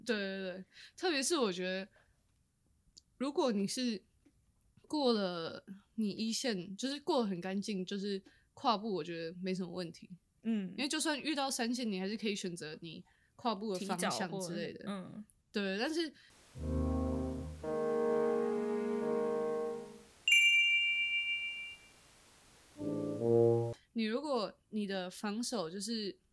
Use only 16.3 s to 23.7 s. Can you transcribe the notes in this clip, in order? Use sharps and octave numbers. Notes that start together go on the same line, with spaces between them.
D#2 C3
D#3 G#3 A#3
D#3
D7 F7
A1 G#2 D4
A#2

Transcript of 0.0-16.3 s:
对对对，特别是我觉得，如果你是过了你一线，就是过得很干净，就是跨步，我觉得没什么问题。嗯因，为就算遇到三线，你还是可以选择你跨步的方向之类的。嗯，对，但是